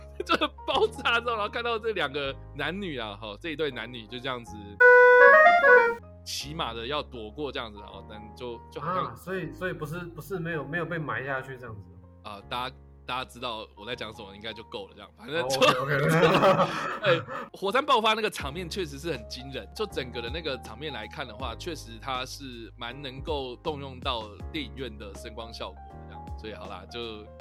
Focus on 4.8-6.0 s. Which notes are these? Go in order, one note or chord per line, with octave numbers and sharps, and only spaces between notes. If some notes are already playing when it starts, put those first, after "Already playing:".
Already playing: B4
C#5
D#5
F5
C#5
B4
A#4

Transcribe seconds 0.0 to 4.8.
就是爆炸之后，然后看到这两个男女啊，哈，这一对男女就这样子。